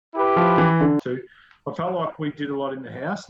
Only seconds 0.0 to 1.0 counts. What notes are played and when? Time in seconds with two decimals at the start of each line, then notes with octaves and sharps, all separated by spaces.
0.13 E4 G4 B4
0.36 F3
0.58 E3
0.81 D3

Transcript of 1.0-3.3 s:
two. I felt like we did a lot in the house.